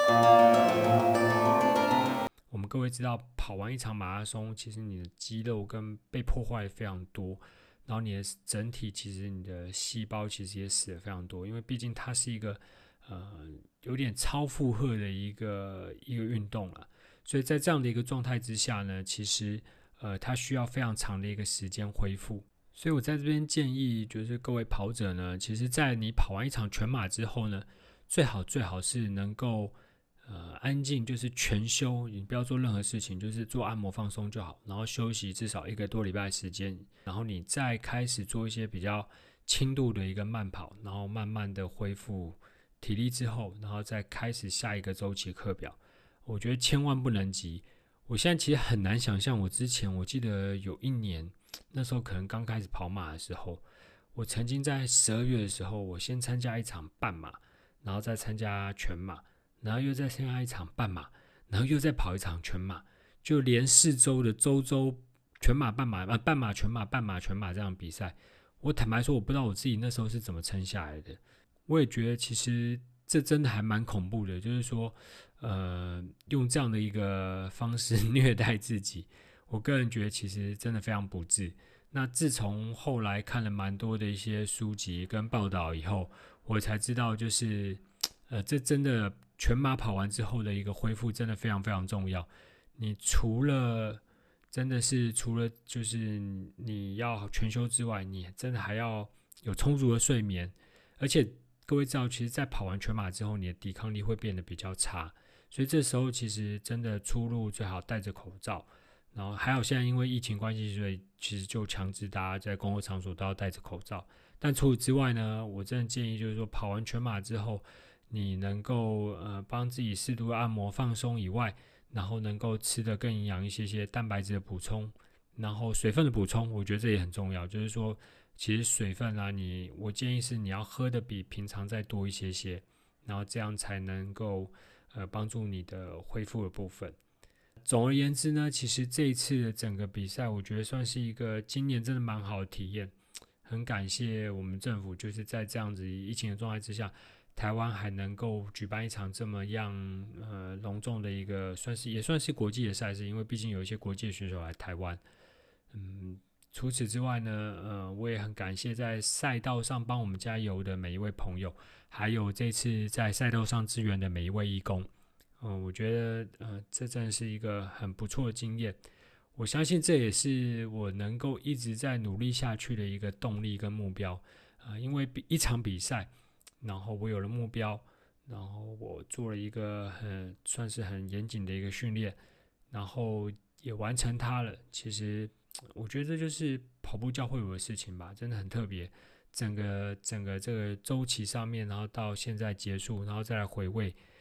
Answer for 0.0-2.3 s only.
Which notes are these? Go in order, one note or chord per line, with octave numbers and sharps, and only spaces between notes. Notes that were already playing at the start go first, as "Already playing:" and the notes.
Already playing: D5
A#2
A#3
A2
F3 E5
A2
A#2
A#2
A#2 D5
A3
C3
D4
D4 A#4
C3
A2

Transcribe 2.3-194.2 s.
我们各位知道，跑完一场马拉松，其实你的肌肉跟被破坏非常多，然后你的整体其实你的细胞其实也死了非常多，因为毕竟它是一个呃有点超负荷的一个一个运动了，所以在这样的一个状态之下呢，其实呃它需要非常长的一个时间恢复，所以我在这边建议就是各位跑者呢，其实在你跑完一场全马之后呢，最好最好是能够。呃，安静就是全休，你不要做任何事情，就是做按摩放松就好，然后休息至少一个多礼拜时间，然后你再开始做一些比较轻度的一个慢跑，然后慢慢的恢复体力之后，然后再开始下一个周期课表。我觉得千万不能急。我现在其实很难想象，我之前我记得有一年，那时候可能刚开始跑马的时候，我曾经在十二月的时候，我先参加一场半马，然后再参加全马。然后又再参加一场半马，然后又再跑一场全马，就连四周的周周全马、半马、呃半马、全马、半马、全马这样比赛。我坦白说，我不知道我自己那时候是怎么撑下来的。我也觉得其实这真的还蛮恐怖的，就是说，呃，用这样的一个方式 虐待自己，我个人觉得其实真的非常不智。那自从后来看了蛮多的一些书籍跟报道以后，我才知道，就是呃，这真的。全马跑完之后的一个恢复真的非常非常重要。你除了真的是除了就是你要全休之外，你真的还要有充足的睡眠。而且各位知道，其实，在跑完全马之后，你的抵抗力会变得比较差。所以这时候其实真的出入最好戴着口罩。然后还有现在因为疫情关系，所以其实就强制大家在公共场所都要戴着口罩。但除此之外呢，我真的建议就是说，跑完全马之后。你能够呃帮自己适度按摩放松以外，然后能够吃得更营养一些些蛋白质的补充，然后水分的补充，我觉得这也很重要。就是说，其实水分啊，你我建议是你要喝的比平常再多一些些，然后这样才能够呃帮助你的恢复的部分。总而言之呢，其实这一次的整个比赛，我觉得算是一个今年真的蛮好的体验。很感谢我们政府，就是在这样子疫情的状态之下。台湾还能够举办一场这么样呃隆重的一个，算是也算是国际的赛事，因为毕竟有一些国际选手来台湾，嗯，除此之外呢，呃，我也很感谢在赛道上帮我们加油的每一位朋友，还有这次在赛道上支援的每一位义工。嗯、我觉得，呃，这真是一个很不错的经验。我相信这也是我能够一直在努力下去的一个动力跟目标。啊、因为比一场比赛，然后我有了目标，然后我做了一个很算是很严谨的一个训练，然后也完成它了。其实。我觉得这就是跑步教会我的事情吧，真的很特别。整个整个这个周期上面，然后到现在结束，然后再来回味，